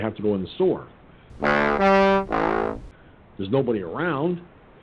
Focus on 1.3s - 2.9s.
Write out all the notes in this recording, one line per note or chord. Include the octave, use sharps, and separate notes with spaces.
D2
G3
A1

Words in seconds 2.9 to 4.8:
There's nobody around,